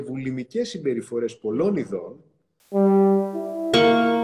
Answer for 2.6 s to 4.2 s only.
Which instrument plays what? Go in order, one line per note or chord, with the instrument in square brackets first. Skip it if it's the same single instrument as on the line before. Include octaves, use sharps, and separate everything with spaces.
[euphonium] G3
E4
[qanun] A#3 C#6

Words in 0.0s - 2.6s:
βουλημικές συμπεριφορές πολλών ειδών,